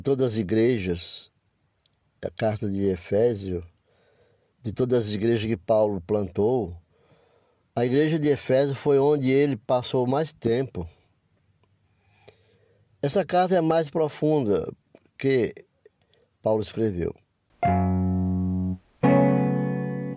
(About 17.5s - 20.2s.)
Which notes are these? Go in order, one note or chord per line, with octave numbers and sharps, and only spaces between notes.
F#2 C#3 F5
C#3 F#3 A3 B3 C#4